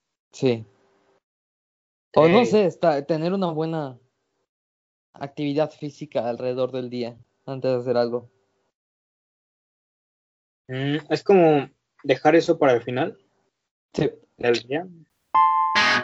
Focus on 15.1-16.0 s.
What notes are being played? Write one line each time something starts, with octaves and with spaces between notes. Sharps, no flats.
A5 C6
B2 G#3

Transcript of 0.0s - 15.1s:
Sí. O no sé, está, tener una buena actividad física alrededor del día antes de hacer algo. Mm, es como dejar eso para el final Sí. del día.